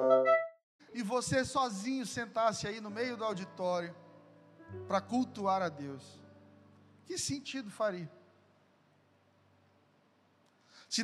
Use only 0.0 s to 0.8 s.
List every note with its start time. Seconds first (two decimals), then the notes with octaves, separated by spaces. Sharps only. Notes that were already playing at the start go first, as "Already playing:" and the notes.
Already playing: C3
0.09 E5
0.25 E5